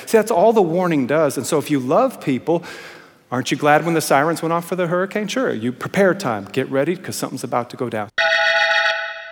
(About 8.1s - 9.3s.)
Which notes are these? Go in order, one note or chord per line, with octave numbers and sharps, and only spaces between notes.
E5 G#5 F#6 A#6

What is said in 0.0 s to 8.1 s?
See, that's all the warning does. And so if you love people, aren't you glad when the sirens went off for the hurricane? Sure, you prepare time, get ready because something's about to go down.